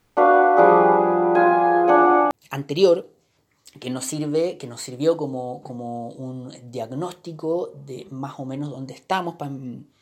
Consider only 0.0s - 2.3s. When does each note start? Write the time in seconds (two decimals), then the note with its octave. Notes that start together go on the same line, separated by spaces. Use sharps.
0.17 D4 F#4 B4 F5
0.57 F3 G3 G#4
1.35 F4 G#5
1.88 D4 F#5 G#5